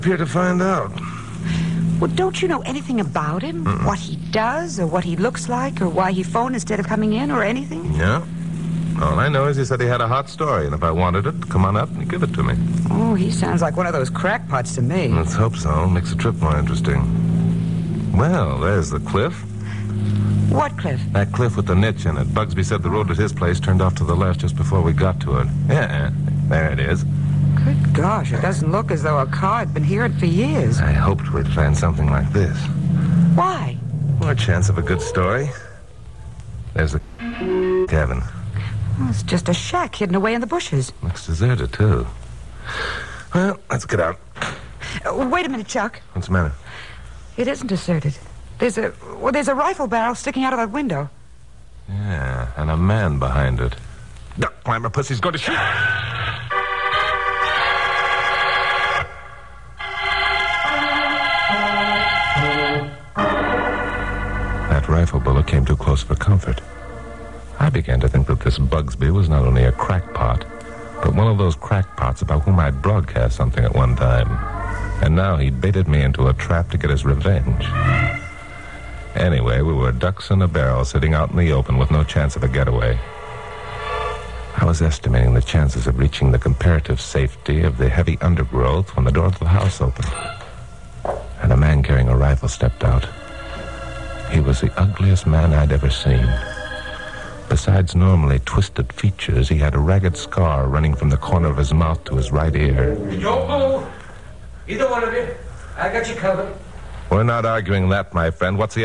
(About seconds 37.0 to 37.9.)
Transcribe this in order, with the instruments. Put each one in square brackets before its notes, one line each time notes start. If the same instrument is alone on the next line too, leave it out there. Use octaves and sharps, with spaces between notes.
[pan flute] A#3
A#3
[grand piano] F#3
[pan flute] D#4
F#4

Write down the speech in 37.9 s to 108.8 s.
cabin. Well, it's just a shack hidden away in the bushes. Looks deserted, too. Well, let's get out. Uh, wait a minute, Chuck. What's the matter? It isn't deserted. There's a well, there's a rifle barrel sticking out of that window. Yeah, and a man behind it. Duck, climber pussy's going to shoot. Rifle came too close for comfort. I began to think that this Bugsby was not only a crackpot, but one of those crackpots about whom I'd broadcast something at one time. And now he'd baited me into a trap to get his revenge. Anyway, we were ducks in a barrel sitting out in the open with no chance of a getaway. I was estimating the chances of reaching the comparative safety of the heavy undergrowth when the door of the house opened. And a man carrying a rifle stepped out. He was the ugliest man I'd ever seen. Besides normally twisted features, he had a ragged scar running from the corner of his mouth to his right ear. Don't move. Either one of you. I got you covered. We're not arguing that, my friend. What's the